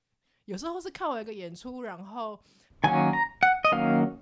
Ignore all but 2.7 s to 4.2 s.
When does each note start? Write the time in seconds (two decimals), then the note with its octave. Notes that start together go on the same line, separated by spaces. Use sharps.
2.84 D#3 F#3 A#3 C#4 G#5
3.13 A#5
3.43 F#5
3.65 D#5
3.72 D#3 F#3 A#3 C#4 F5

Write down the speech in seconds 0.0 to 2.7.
有时候是看完一个演出，然后